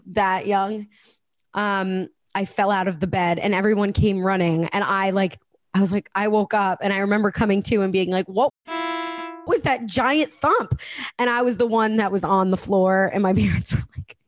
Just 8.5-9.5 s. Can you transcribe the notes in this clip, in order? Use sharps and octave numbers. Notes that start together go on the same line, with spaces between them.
E4 F4